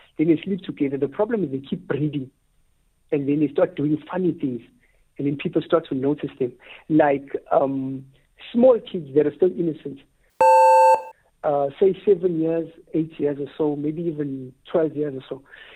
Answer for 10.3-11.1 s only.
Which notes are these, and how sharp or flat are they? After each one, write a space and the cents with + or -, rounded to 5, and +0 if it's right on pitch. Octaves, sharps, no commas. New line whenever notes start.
C5 +0 A5 +15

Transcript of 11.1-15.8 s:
uh, say seven years, eight years or so, maybe even 12 years or so